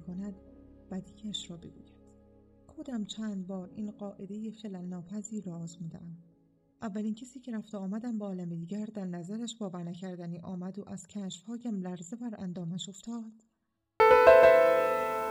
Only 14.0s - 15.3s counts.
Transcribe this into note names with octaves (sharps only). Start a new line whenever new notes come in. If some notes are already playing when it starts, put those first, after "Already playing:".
Already playing: A4 B4
B4
C5 E5
C5 E5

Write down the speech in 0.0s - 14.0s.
کند بدیش را بگوید. خودم چند بار این قاعده خلل ناپذیر را آزمودم اولین کسی که رفت آمدم با عالم دیگر در نظرش باور نکردنی آمد و از کشفهایم لرزه بر اندامش افتاد.